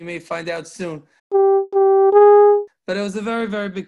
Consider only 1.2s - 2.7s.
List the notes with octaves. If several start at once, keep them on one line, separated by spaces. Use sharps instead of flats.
G4
G4
G#4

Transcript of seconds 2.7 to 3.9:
But it was a very very big